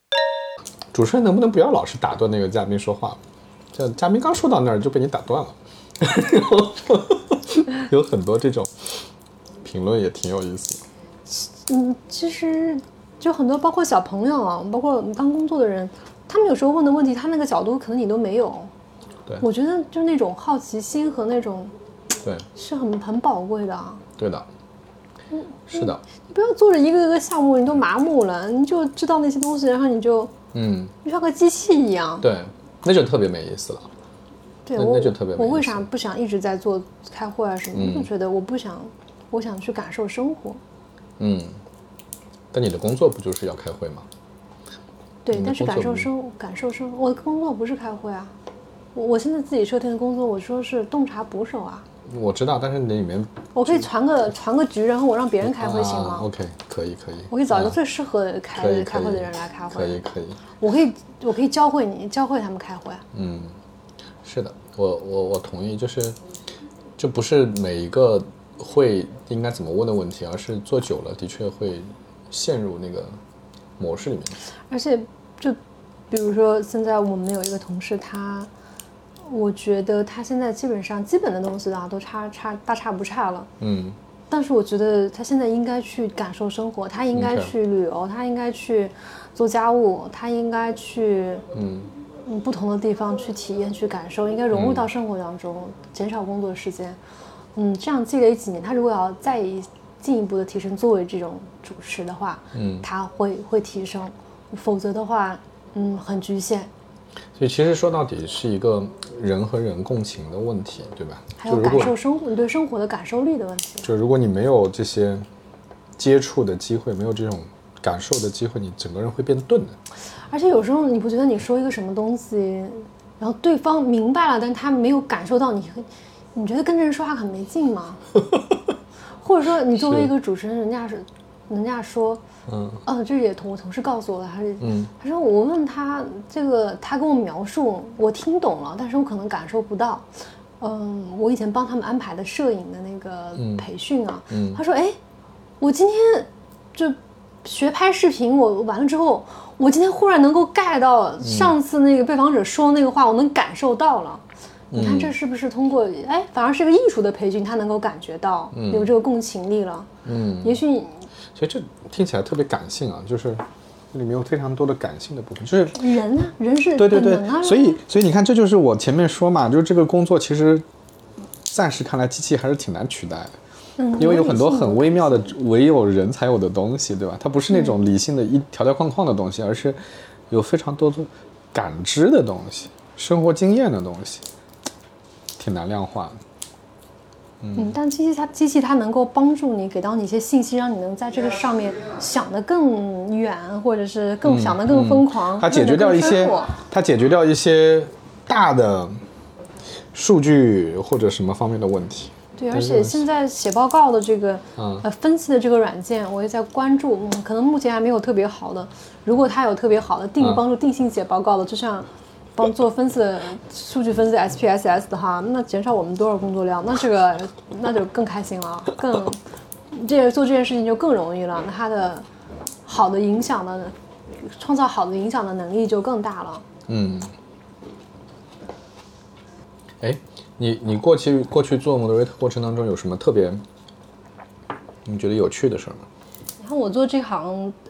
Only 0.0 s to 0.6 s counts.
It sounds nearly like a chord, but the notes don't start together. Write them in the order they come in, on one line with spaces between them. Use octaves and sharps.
C#5 A#5 D#5